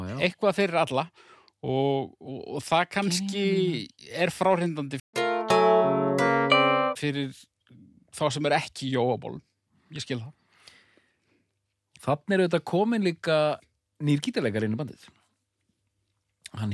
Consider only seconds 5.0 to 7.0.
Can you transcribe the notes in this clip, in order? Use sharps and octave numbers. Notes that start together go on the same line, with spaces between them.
A3 F4 A#4
F#3 E4 A4 G#5
C#3
A#3 B4
C4 D5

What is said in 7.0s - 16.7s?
fyrir þá sem er ekki jóaból ég skil það. Þannig er þetta komin líka nýr gítarleikar inn í bandið. Hann